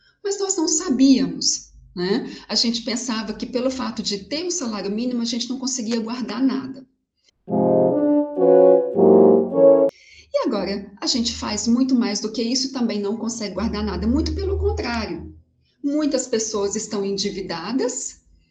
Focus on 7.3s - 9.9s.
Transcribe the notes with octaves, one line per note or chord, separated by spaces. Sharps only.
G#2 C3 F3 G#3
D4
F3 C#4 F4 F#4 B4 C#5
G#2 F#3 A#3 E4 G4
E3 C#4 A4 A#4 C#5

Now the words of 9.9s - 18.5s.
E agora, a gente faz muito mais do que isso, também não consegue guardar nada. Muito pelo contrário. Muitas pessoas estão endividadas,